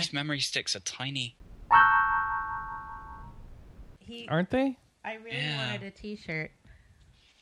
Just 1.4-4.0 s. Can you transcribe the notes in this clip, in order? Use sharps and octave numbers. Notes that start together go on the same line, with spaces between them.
A5 A#5 C#6 E6 F#6 G6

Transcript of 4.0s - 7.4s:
He, Aren't they? I really Yeah. wanted a T-shirt.